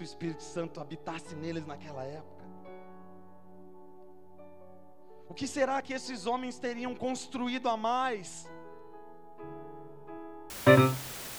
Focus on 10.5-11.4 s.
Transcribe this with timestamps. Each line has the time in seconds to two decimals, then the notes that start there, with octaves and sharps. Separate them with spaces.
10.66 C3 D5
10.77 C3